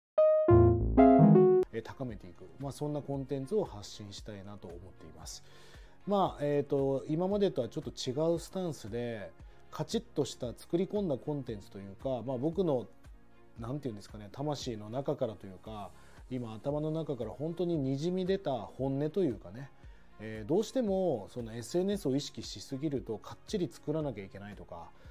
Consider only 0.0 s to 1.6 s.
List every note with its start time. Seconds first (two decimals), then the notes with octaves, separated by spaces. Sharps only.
0.18 D#5
0.48 E2 A2 F4
0.80 A1
0.97 C4 G#4 E5 F5
1.19 D#3 E3 G#3
1.35 F#4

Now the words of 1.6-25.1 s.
高めていく、まあ、そんなコンテンツを発信したいなと思っています。まあえーと今までとはちょっと違うスタンスでカチッとした作り込んだコンテンツというか、まあ、僕の何て言うんですかね魂の中からというか今頭の中から本当ににじみ出た本音というかね、えー、どうしてもその SNS を意識しすぎるとかっちり作らなきゃいけないとか